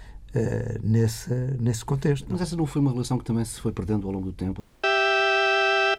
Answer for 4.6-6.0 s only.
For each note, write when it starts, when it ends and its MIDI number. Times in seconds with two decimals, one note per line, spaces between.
4.84 5.94 67
4.84 5.94 76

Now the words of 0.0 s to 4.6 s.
uh, nesse, nesse contexto. Mas essa não foi uma relação que também se foi perdendo ao longo do tempo,